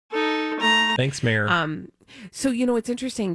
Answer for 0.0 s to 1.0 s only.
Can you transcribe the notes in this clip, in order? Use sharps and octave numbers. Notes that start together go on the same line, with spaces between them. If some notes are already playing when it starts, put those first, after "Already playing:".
D#4 A4
A3 A#5